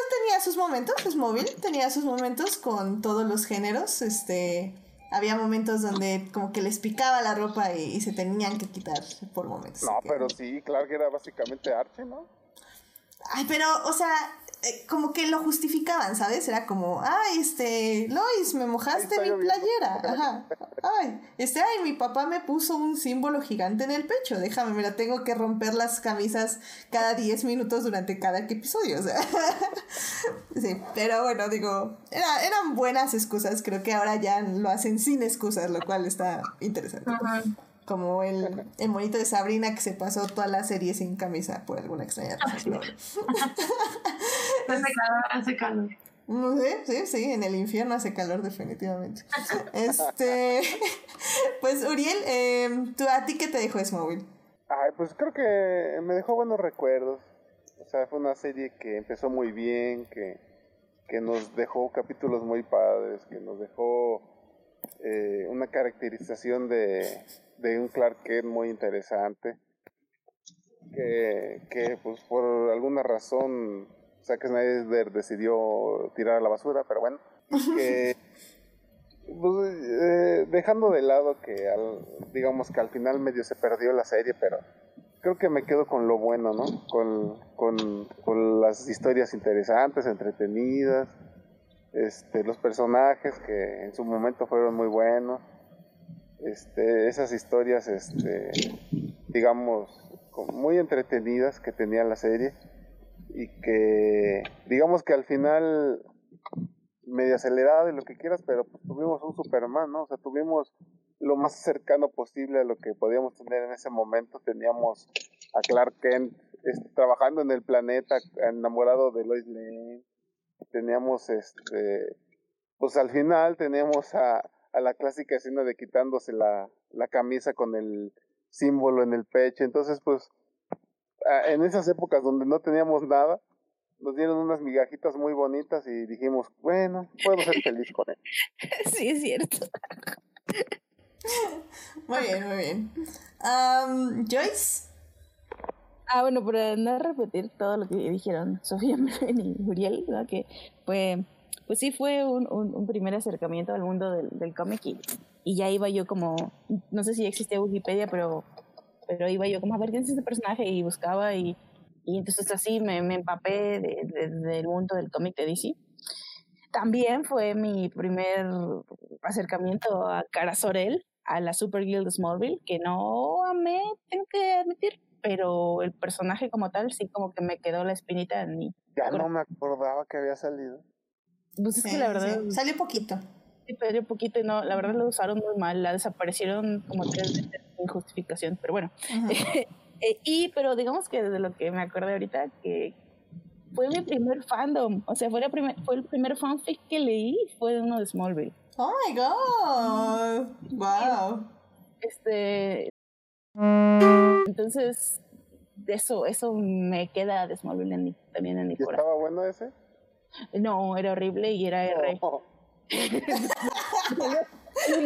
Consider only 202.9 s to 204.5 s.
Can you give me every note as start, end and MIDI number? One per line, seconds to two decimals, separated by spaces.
203.58 204.34 56
204.00 204.42 67